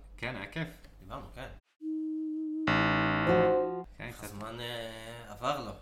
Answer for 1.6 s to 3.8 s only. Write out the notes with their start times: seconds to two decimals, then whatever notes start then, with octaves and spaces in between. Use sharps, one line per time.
1.82 D#4
2.67 A1
3.27 F3 F#4 C5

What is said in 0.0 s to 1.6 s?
כן, היה כיף. דיברנו, כן.